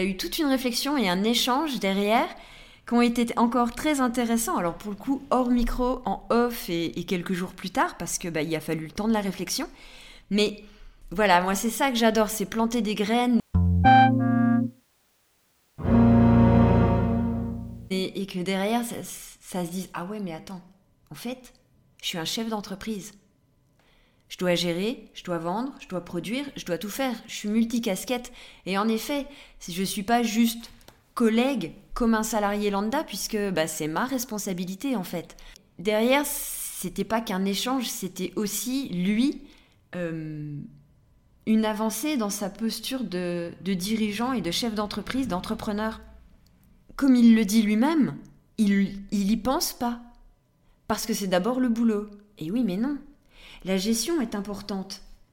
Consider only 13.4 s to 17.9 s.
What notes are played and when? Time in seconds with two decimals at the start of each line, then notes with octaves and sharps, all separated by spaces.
13.55 F2
13.85 A#2 C4 G5
14.17 A#3
15.84 A#1 F2 F#3 G3 A#3